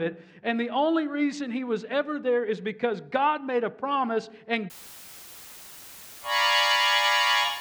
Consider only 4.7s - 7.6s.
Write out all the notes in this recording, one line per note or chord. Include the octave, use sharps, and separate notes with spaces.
D5 F5 G#5 A#5 B5 C#6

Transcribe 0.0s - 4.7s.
it. And the only reason he was ever there is because God made a promise, and